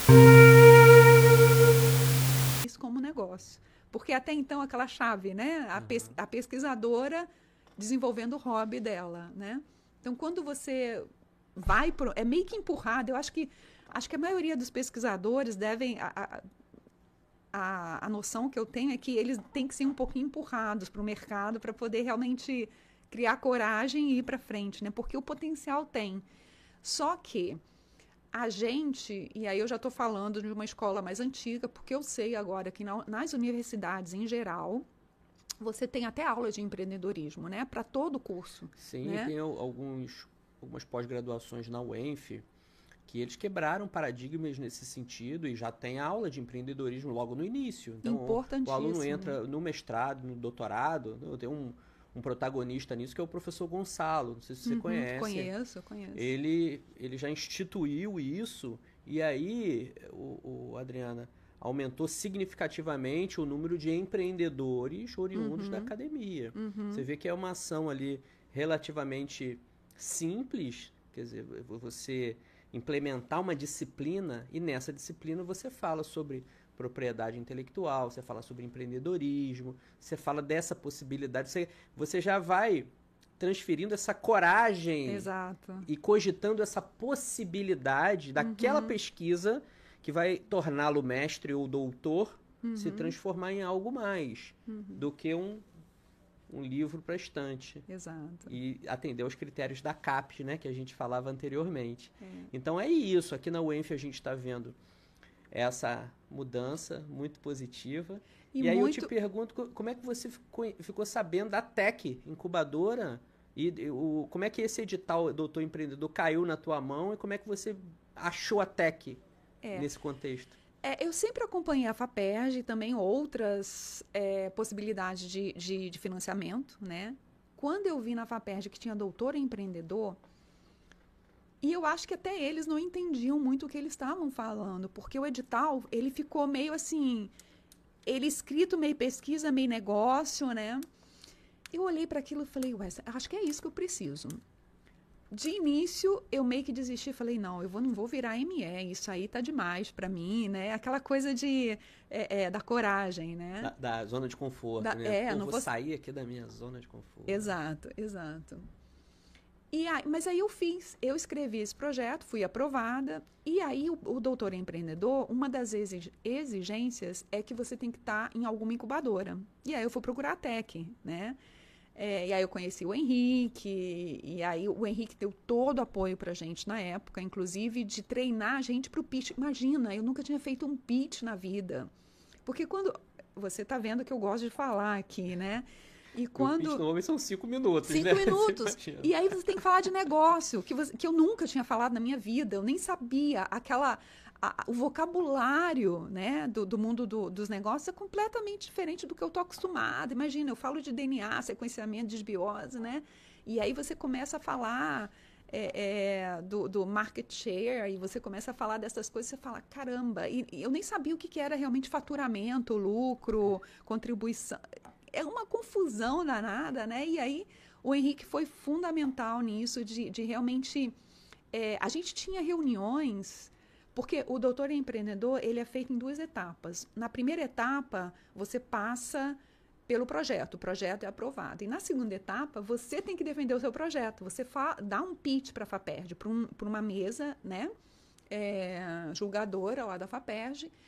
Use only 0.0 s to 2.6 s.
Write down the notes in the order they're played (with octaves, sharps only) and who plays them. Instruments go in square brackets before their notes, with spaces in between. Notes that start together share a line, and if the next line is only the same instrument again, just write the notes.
[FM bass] C3 [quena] A#4